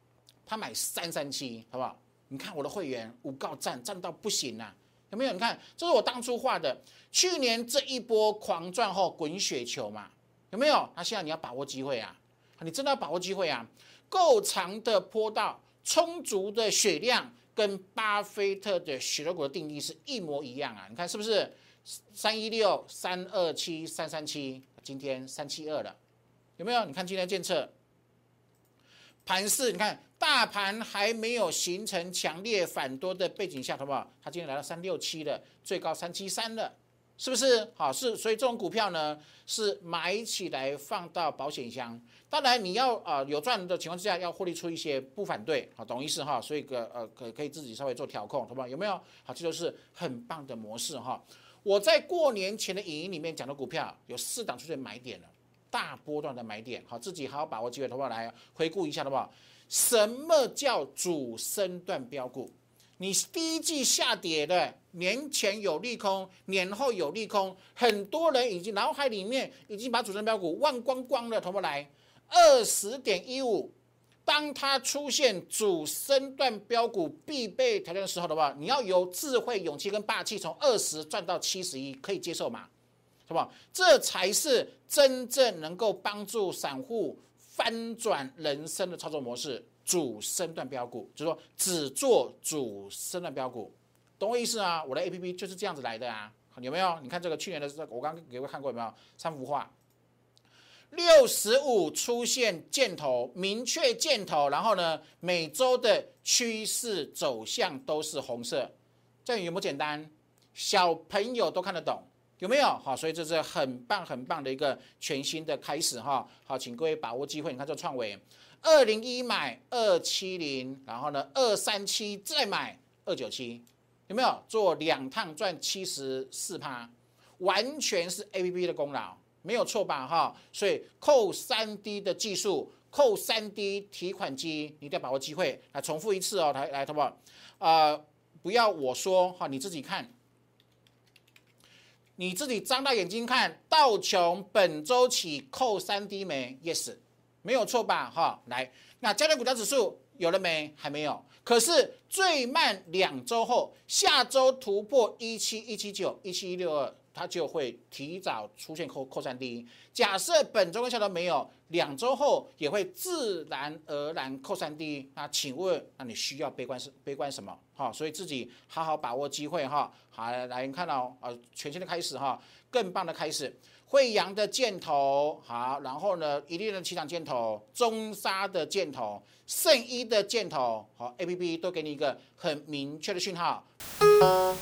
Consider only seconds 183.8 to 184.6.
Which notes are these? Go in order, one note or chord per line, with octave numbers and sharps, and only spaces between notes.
G#4
F#3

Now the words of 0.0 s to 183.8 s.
他买三三七，好不好？你看我的会员五告赞赞到不行啊！有没有？你看，这是我当初画的。去年这一波狂赚后滚雪球嘛，有没有？那现在你要把握机会啊！你真的要把握机会啊！够长的坡道，充足的血量，跟巴菲特的雪球股的定义是一模一样啊！你看是不是？三一六、三二七、三三七，今天三七二了，有没有？你看今天监测。盘势，你看大盘还没有形成强烈反多的背景下，好不好？它今天来到三六七了，最高三七三了，是不是？好，是，所以这种股票呢，是买起来放到保险箱。当然，你要啊有赚的情况之下，要获利出一些，不反对，好，懂意思哈？所以个呃可可以自己稍微做调控，好不好？有没有？好，这就是很棒的模式哈。我在过年前的影音里面讲的股票，有四档出现买点了。大波段的买点，好，自己好好把握机会，好不好？来回顾一下，好不好？什么叫主升段标股？你第一季下跌的，年前有利空，年后有利空，很多人已经脑海里面已经把主升标股忘光光了，好不好？来二十点一五，当它出现主升段标股必备条件的时候，的话，你要有智慧、勇气跟霸气，从二十赚到七十一，可以接受吗？是吧？这才是真正能够帮助散户翻转人生的操作模式。主升段标股，就是说只做主升段标股，懂我意思啊？我的 A P P 就是这样子来的啊，有没有？你看这个去年的时候，我刚刚给各位看过有没有？三幅画，六十五出现箭头，明确箭头，然后呢，每周的趋势走向都是红色，这样有没有简单？小朋友都看得懂。有没有好？所以这是很棒很棒的一个全新的开始哈。好，请各位把握机会。你看这创维，二零一买二七零，然后呢二三七再买二九七，有没有做两趟赚七十四趴？完全是 A P P 的功劳，没有错吧哈？所以扣三 D 的技术，扣三 D 提款机，你一定要把握机会。来重复一次哦，来来，好不好？呃，不要我说哈，你自己看。你自己张大眼睛看，道琼本周起扣三低没？Yes，没有错吧？哈，来，那焦点股价指数有了没？还没有。可是最慢两周后，下周突破一七一七九、一七一六二，它就会提早出现扩扩散低。假设本周跟下周没有，两周后也会自然而然扩散低。那请问，那你需要悲观是悲观什么？好，所以自己好好把握机会哈。好，来看到呃全新的开始哈，更棒的开始。惠阳的箭头好，然后呢，一定的起涨箭头，中沙的箭头，圣一的箭头好，A P P 都给你一个很明确的讯号。